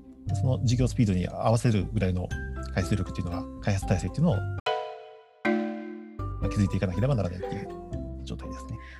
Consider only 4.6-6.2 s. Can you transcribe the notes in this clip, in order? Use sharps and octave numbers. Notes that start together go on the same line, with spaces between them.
A4 B4 D#5 F5 F#5 B5
A3 D#4 F4 D5 F5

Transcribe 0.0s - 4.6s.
その事業スピードに合わせるぐらいの開発力っていうのが、開発体制っていうのを、